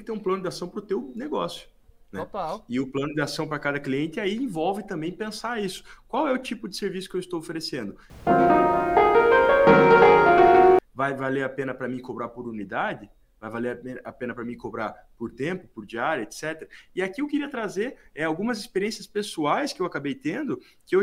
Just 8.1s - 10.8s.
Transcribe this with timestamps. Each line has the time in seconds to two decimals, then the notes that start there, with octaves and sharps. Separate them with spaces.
8.27 D#3 F#3 C4 F4
8.50 D#4
8.73 F4
8.97 G#4
9.15 A#4
9.32 C5
9.49 C#5
9.67 D#3 F#3 C4 A#4
9.90 A#4
10.02 G#4
10.26 F4
10.38 F#4
10.54 F#4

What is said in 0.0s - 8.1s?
ter um plano de ação para o teu negócio. Né? Total. E o plano de ação para cada cliente aí envolve também pensar isso. Qual é o tipo de serviço que eu estou oferecendo?